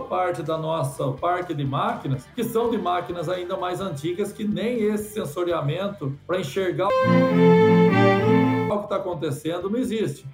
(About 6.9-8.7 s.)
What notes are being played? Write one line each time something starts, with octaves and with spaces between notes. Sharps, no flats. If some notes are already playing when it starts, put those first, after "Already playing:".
Already playing: C5
A#2 F3 C4
C3 F3 C4 A4
A2 F3 C4
A#2 G3 D4 G4
A#2 F3 A3 C4 A4